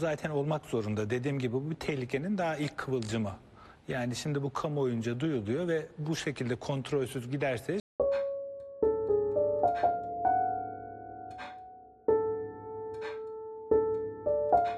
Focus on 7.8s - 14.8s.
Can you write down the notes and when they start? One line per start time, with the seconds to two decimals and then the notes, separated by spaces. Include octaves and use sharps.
8.00 C#5
8.82 A4
9.08 G#4
9.36 D5
9.63 F5
9.83 F5
10.25 F#5
12.08 A4
13.71 A4
14.26 D5
14.52 F5